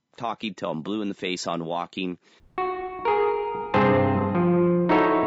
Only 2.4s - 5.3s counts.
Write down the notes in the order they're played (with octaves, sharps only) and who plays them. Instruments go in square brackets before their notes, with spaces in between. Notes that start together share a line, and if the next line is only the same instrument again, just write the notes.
[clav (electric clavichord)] F#4
G#4 A#4
G2 C3 C4 G#4 A5
F3
D#4 E4 F#4 A4 C#5